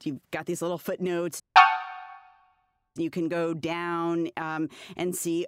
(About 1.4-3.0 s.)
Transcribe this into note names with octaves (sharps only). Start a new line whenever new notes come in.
F#5 G5 A5 C#6 D#6 F6